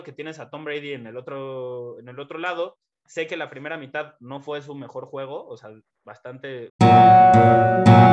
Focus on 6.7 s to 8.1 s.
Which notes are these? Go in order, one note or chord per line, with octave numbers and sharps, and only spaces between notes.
A#2 F#3
A#2
A#2 F#3